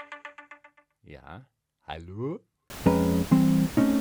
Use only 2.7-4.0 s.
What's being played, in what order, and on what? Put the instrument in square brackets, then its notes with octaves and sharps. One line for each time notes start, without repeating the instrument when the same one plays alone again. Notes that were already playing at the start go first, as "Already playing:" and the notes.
[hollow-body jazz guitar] F2 G#3 C#4 B4 A#5
E3 G3 C4
A3 C4 C#4 D#4